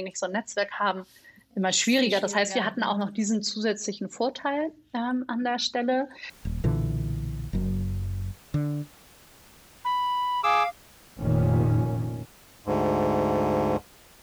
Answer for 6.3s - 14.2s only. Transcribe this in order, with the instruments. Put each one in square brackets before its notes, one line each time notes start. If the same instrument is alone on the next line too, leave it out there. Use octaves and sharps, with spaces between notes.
[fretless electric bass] D#1
B1 A#2 D3 E3
F#1 F#2
D3
[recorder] B5
[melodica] G#4 D6 E6 [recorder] F5
[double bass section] F1 F2 A#2 D#3 C#4
[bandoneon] D2 G#2